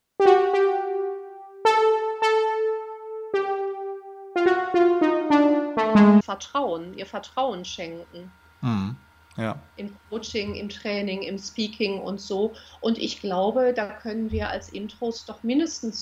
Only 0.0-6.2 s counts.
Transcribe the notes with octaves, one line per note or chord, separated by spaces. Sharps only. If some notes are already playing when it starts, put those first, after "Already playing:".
G4
F#4
G4
A4
A4
G4
F4
F#4
F4
D#4
D4
A3
G#3